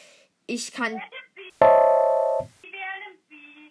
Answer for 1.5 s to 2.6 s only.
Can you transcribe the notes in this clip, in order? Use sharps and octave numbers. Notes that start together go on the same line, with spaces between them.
C5 C#5 D#5 E5 A5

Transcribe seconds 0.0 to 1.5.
ich kann. Wer nimmt B?